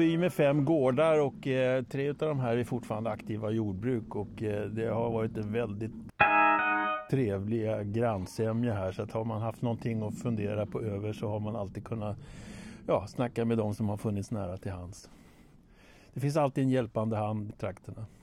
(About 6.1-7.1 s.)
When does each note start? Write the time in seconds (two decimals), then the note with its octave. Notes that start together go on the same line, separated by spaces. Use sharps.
6.21 G#3 D#4 E5 G#5
6.59 D#5 F#5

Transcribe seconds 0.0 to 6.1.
by med fem gårdar och eh, tre av de här är fortfarande aktiva jordbruk och eh, det har varit en väldigt